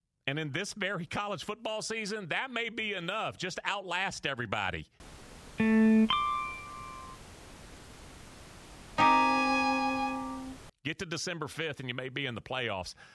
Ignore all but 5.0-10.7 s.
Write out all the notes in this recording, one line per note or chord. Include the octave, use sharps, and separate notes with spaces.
A3
C6 D6
C4 D#4 G4 A#4 G#5 A#5 D6 B6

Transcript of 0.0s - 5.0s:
And in this very college football season, that may be enough. Just outlast everybody.